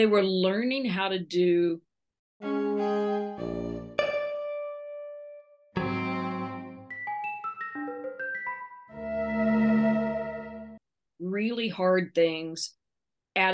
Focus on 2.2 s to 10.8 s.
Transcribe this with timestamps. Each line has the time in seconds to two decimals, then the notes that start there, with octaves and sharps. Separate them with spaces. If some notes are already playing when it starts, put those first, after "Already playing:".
2.42 G#3 C#4
2.77 G#4 G5
3.38 A#1 D5
3.99 D5
5.77 G#2 F#3 C4
6.91 B6
7.07 G#5
7.24 E7
7.44 E6
7.61 A#6
7.75 D4
7.88 B4
8.04 C5
8.20 G6
8.35 B6
8.47 B5
8.90 D2 A#4 E5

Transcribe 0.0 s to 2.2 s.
were learning how to do